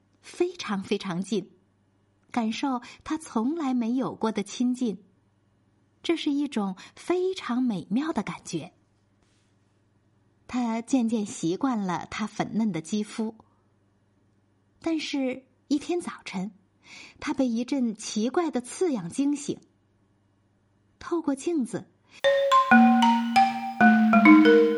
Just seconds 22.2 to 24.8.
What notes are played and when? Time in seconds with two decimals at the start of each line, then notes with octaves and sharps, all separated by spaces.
22.24 C#5
22.52 C6
22.71 A#3
23.02 A#5
23.36 G5
23.81 A3
24.13 G#3
24.25 D#4
24.45 A#4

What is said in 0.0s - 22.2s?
非常非常近，感受他从来没有过的亲近。这是一种非常美妙的感觉。他渐渐习惯了他粉嫩的肌肤，但是，一天早晨，他被一阵奇怪的刺痒惊醒。透过镜子，